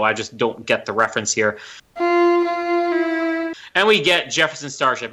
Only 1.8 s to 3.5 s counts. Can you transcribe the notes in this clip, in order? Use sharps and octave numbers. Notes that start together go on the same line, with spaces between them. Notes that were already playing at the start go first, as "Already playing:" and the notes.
F4
F4
E4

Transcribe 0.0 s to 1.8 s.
I just don't get the reference here.